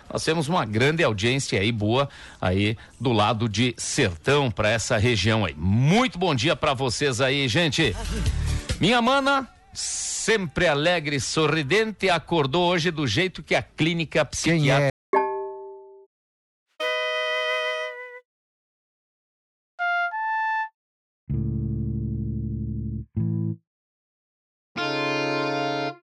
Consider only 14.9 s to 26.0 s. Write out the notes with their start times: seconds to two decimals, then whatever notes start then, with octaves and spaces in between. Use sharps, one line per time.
15.13 G4 D#5 A5
16.81 B4 D#5
19.80 F5
20.14 A5
21.30 C#2 A2
23.17 A2 E3
24.78 C#3 D#4 F4 A4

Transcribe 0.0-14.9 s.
nós temos uma grande audiência aí boa aí do lado de Sertão para essa região aí. Muito bom dia para vocês aí, gente. Minha mana, sempre alegre e sorridente, acordou hoje do jeito que a clínica Quem psiquiatra